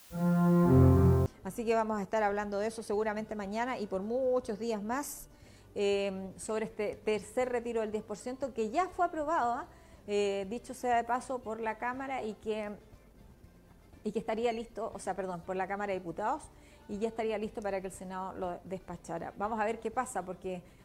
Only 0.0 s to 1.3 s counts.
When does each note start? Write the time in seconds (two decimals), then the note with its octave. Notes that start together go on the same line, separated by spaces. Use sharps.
0.16 F3
0.64 F2 C3